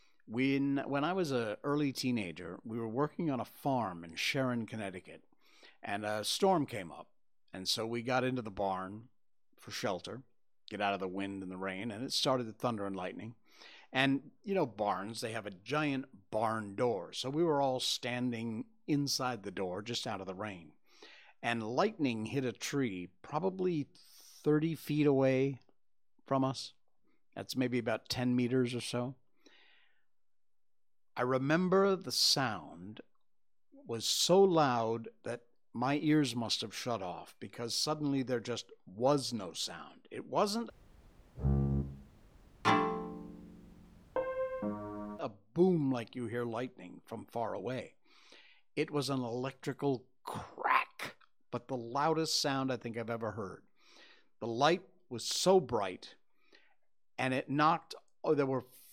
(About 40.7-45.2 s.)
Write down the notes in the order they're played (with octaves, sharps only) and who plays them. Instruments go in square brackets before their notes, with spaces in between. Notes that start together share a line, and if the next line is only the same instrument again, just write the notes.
[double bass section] C#2
[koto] F3 G3 A3 D4 E4
[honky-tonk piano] C5
G#2